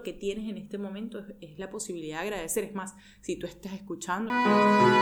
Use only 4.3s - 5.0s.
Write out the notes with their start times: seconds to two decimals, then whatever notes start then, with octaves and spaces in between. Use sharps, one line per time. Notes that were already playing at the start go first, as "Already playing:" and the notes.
Already playing: B3 B4
4.45 G#3
4.80 B2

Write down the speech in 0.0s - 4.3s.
que tienes en este momento es, la posibilidad de agradecer. Es más, si tú estás escuchando